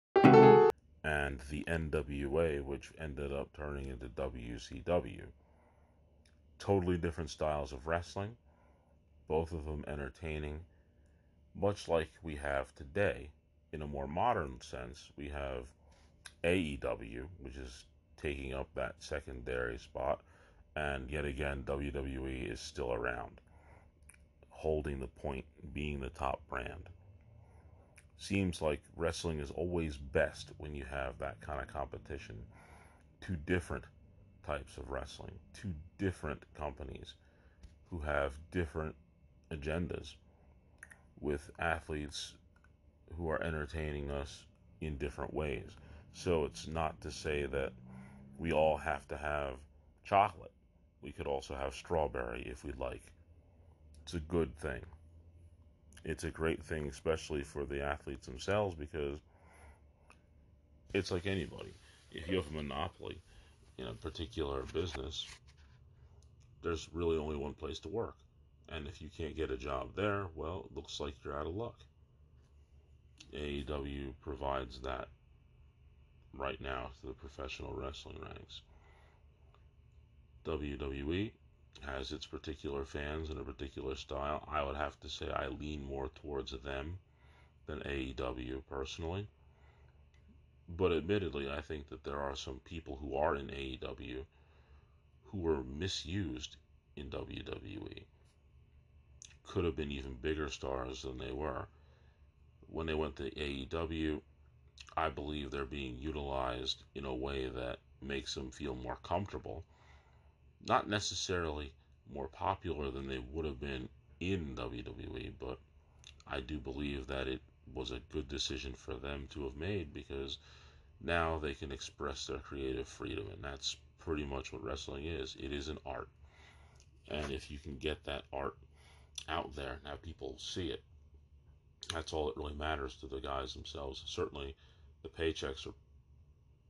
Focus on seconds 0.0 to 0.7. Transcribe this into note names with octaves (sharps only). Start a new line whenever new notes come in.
G4
C#2 C3 D#3 F#4
A4
G#4